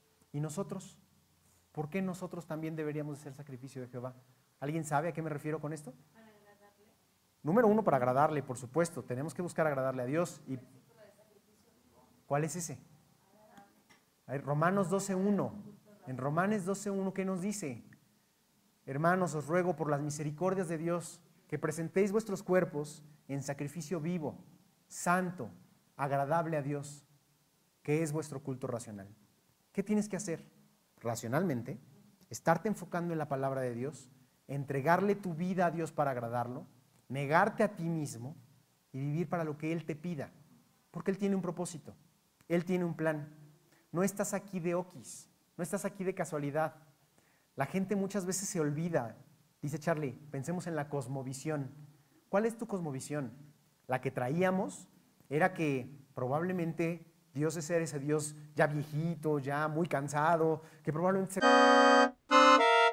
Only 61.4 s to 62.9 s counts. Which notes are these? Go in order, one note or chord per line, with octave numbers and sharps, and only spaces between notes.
B3 C#4 D#5 G6
C4 D4 C6 D#6 E6 F#6
A#4 E5 F5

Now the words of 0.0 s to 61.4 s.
¿Y nosotros? ¿Por qué nosotros también deberíamos ser sacrificio de Jehová? ¿Alguien sabe a qué me refiero con esto? Para agradarle. Número uno, para agradarle, por supuesto. Tenemos que buscar agradarle a Dios. Y... ¿Cuál es ese? Romanos 12.1. En Romanos 12.1, ¿qué nos dice? Hermanos, os ruego por las misericordias de Dios que presentéis vuestros cuerpos en sacrificio vivo, santo, agradable a Dios, que es vuestro culto racional. ¿Qué tienes que hacer? Racionalmente, estarte enfocando en la palabra de Dios, entregarle tu vida a Dios para agradarlo, negarte a ti mismo y vivir para lo que Él te pida, porque Él tiene un propósito, Él tiene un plan. No estás aquí de oquis, no estás aquí de casualidad. La gente muchas veces se olvida. Dice Charlie, pensemos en la cosmovisión. ¿Cuál es tu cosmovisión? La que traíamos era que probablemente Dios es ese Dios ya viejito, ya muy cansado, que probablemente se